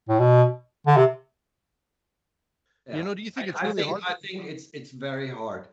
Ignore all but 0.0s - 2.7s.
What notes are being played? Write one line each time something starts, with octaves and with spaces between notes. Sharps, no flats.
A2
B2
D3
C3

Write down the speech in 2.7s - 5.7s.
Yeah. You know, do you think it's really I think, hard? I think it's it's very hard.